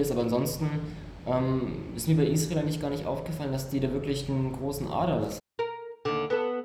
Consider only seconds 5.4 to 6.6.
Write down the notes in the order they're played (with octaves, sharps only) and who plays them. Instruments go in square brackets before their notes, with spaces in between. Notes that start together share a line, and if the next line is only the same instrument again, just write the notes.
[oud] A#4
D#2 D3
B3 A4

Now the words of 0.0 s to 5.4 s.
ist, aber ansonsten ähm, ist mir bei Israel eigentlich gar nicht aufgefallen, dass die da wirklich einen großen Aderlass